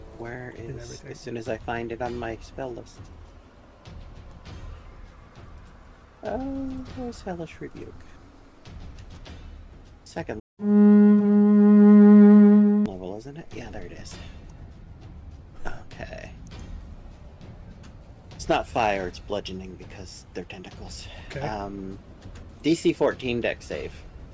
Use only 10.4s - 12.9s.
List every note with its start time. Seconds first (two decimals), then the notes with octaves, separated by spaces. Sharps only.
10.63 G#3
11.24 G#3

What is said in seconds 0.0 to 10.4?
Where is as soon as I find it on my spell list? Oh, where's hellish rebuke? Second